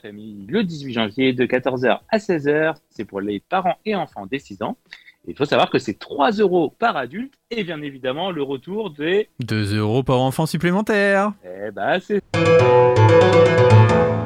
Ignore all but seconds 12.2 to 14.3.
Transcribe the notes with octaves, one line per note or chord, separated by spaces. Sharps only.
E3
E3
B2
A2
E3
F#3
E3
E3
B2
A2
E2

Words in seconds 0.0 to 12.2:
famille le 18 janvier de 14h à 16h. C'est pour les parents et enfants dès 6 ans. Il faut savoir que c'est 3 euros par adulte et bien évidemment le retour des... 2 euros par enfant supplémentaire. Eh ben c'est